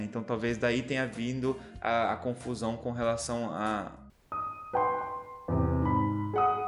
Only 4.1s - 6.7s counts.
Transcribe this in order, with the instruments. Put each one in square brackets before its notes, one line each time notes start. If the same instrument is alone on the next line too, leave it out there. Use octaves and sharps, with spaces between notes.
[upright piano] D#6
B4 G5 C6
C6
E2 C3
G#2 B5
G#4 F#5 D#6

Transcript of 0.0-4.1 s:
Então talvez daí tenha vindo a, a confusão com relação à,